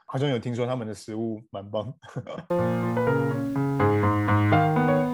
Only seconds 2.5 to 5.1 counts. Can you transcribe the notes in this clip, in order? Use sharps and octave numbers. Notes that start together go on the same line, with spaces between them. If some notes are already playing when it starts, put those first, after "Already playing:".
Already playing: F3
A#2
A#2
B4
C#3 A#4
C#4
C#3
G#2 G#4
G#2
G#2
D#3 F5
B3
C#5